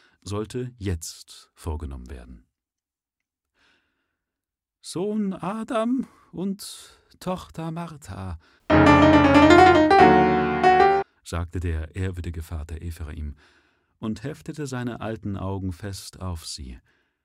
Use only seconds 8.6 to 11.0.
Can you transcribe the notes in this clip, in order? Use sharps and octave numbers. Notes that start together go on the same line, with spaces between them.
F1 F2 C#3 D#4
D4
D#4
D4
C#4
D4
D#4
F4
F#4
F4
D#4
G4
D#2 D3 F#3 F#4
F#4
G4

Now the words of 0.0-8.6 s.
sollte jetzt vorgenommen werden. Sohn Adam und Tochter Martha,